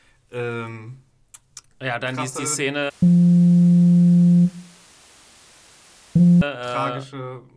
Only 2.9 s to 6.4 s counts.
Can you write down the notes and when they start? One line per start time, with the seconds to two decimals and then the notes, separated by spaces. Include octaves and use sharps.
3.02 F3
6.15 E3
6.19 F3